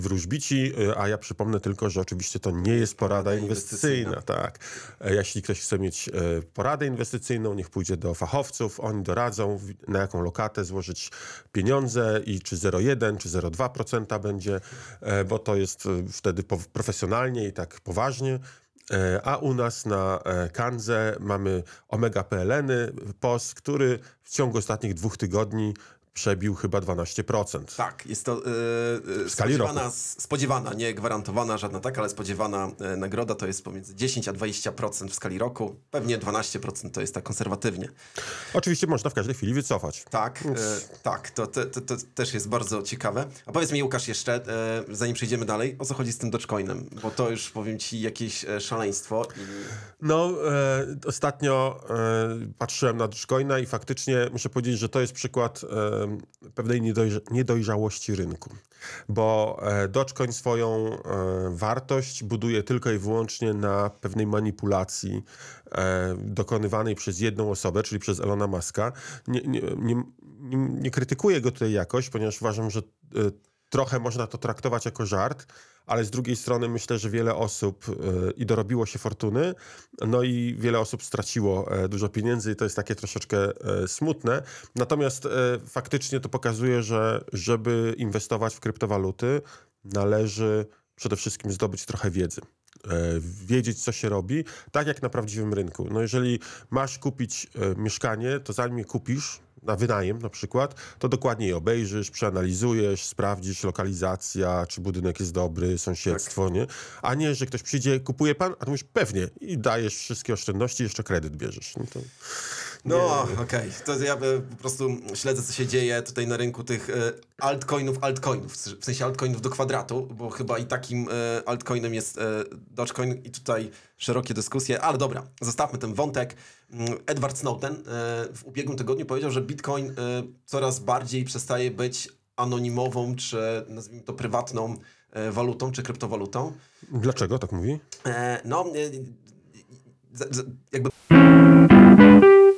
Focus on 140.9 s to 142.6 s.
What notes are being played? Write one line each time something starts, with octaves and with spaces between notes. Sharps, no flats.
E3 C4 C#4
G3 B3 E4 F4
G#3 D4 B4
G4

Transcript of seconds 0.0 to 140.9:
wróżbici, y, a ja przypomnę tylko, że oczywiście to nie jest porada inwestycyjna, tak. E, Jeśli ktoś chce mieć e, poradę inwestycyjną, niech pójdzie do fachowców, oni doradzą, na jaką lokatę złożyć pieniądze i czy 0,1 czy 0,2% będzie, bo to jest wtedy profesjonalnie i tak poważnie. E, A u nas na e, Kandze mamy Omega PLN-y, POS, który w ciągu ostatnich dwóch tygodni przebił chyba 12%. Tak, jest to e, e, skali spodziewana, spodziewana, nie gwarantowana żadna taka, ale spodziewana e, nagroda to jest pomiędzy 10 a 20% w skali roku. Pewnie 12% to jest tak konserwatywnie. Oczywiście można w każdej chwili wycofać. Tak, e, tak, to, to, to, to też jest bardzo ciekawe. A powiedz mi, Łukasz, jeszcze, zanim przejdziemy dalej, o co chodzi z tym Dogecoinem? Bo to już, powiem ci, jakieś szaleństwo. I... No, ostatnio patrzyłem na Dogecoina i faktycznie muszę powiedzieć, że to jest przykład pewnej niedojrza niedojrzałości rynku. Bo e, Dogecoin swoją e, wartość buduje tylko i wyłącznie na pewnej manipulacji e, dokonywanej przez jedną osobę, czyli przez Elona Muska. Nie, nie, nie, nie, krytykuję go tutaj jakoś, ponieważ uważam, że trochę można to traktować jako żart, ale z drugiej strony myślę, że wiele osób e, i dorobiło się fortuny, no i wiele osób straciło e, dużo pieniędzy i to jest takie troszeczkę e, smutne. Natomiast faktycznie to pokazuje, że żeby inwestować w kryptowaluty, należy przede wszystkim zdobyć trochę wiedzy. wiedzieć, co się robi, tak jak na prawdziwym rynku. No jeżeli masz kupić mieszkanie, to zanim je kupisz, na wynajem na przykład, to dokładnie je obejrzysz, przeanalizujesz, sprawdzisz lokalizacja, czy budynek jest dobry, sąsiedztwo, nie? A nie, że ktoś przyjdzie, kupuje pan, a ty mówisz pewnie i dajesz wszystkie oszczędności, jeszcze kredyt bierzesz. No to... No, okej. To ja e, po prostu śledzę, co się dzieje tutaj na rynku tych e, altcoinów, altcoinów. W sensie altcoinów do kwadratu, bo chyba i takim e, altcoinem jest Dogecoin i tutaj szerokie dyskusje, ale dobra, zostawmy ten wątek. Mm, Edward Snowden e, w ubiegłym tygodniu powiedział, że Bitcoin e, coraz bardziej przestaje być anonimową, czy nazwijmy to prywatną e, walutą, czy kryptowalutą. Dlaczego tak mówi? No, jakby